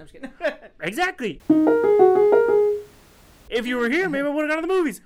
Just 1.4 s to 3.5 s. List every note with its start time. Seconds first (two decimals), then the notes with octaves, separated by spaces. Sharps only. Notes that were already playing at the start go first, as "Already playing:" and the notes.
1.50 D#4
1.67 A#4
1.84 G#4
1.99 F#4
2.15 G#4
2.32 A#4
2.48 G#4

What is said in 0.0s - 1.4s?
No, I'm just kidding. Exactly.